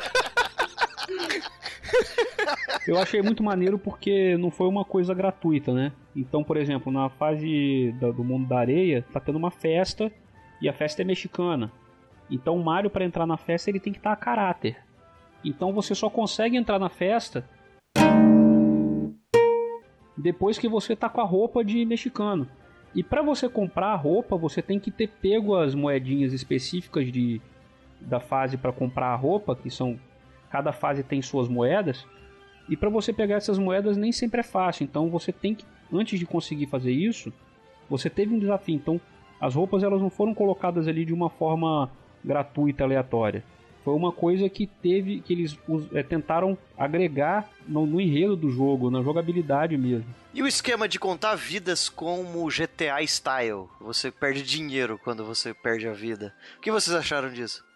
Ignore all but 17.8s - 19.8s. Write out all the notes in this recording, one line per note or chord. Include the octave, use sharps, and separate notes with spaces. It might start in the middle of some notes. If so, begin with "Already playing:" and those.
D2 G3 D#4
A#4